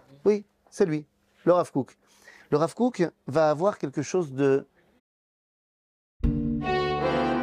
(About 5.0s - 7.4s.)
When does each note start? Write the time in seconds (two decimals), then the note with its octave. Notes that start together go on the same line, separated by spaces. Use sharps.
6.24 D3 A#3
6.62 D2 F#4
7.01 E3 F3 B3 C5 G5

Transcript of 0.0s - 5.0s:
Oui, c'est lui, le Rav Cook. Le Rav Cook va avoir quelque chose de,